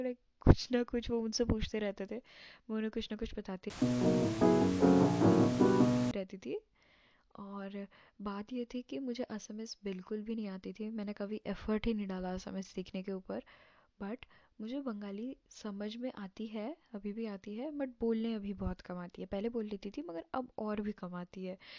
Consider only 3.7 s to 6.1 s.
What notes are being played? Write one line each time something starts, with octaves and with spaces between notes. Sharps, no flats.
B2
F#3 A#3 D#4
A2
F#3 B3 E4 G#4
F#2
C#3 F#3 A3 C4
A#1
A2 F#3 A#3 C#4
B2
G3 B3 D4 F#4
B2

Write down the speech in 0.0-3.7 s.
लाइक कुछ ना कुछ वो मुझसे पूछते रहते थे, मैं उन्हें कुछ ना कुछ बताती